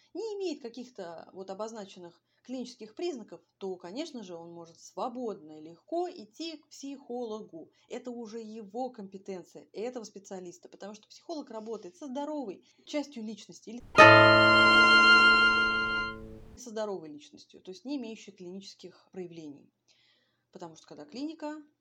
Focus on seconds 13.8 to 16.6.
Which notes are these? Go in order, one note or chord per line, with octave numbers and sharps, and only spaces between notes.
A2 A4 D#5 C6 F6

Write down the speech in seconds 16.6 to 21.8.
со здоровой личностью, то есть не имеющей клинических проявлений. Потому что когда клиника,